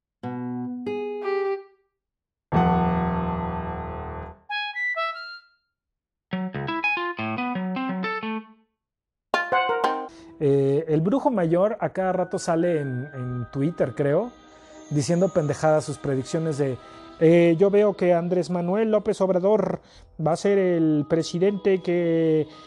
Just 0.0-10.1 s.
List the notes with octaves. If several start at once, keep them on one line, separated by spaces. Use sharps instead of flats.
B2
G#4
G4
D#1 F2 F#5
G#5
B6
E5
F6
F#3
C#2
E4
G#5
F4
A2
B3
F#3
C4
F#3
A4
A3
F4
C5 F#5
A#4
C4 D#4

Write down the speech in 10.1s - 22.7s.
Eh, el brujo mayor a cada rato sale en, Twitter, creo, diciendo pendejadas sus predicciones de eh, yo veo que Andrés Manuel López Obrador va a ser el presidente que